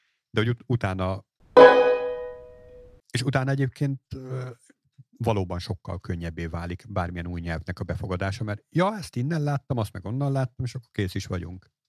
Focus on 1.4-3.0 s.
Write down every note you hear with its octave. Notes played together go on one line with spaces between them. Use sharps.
B4 D#5 G#5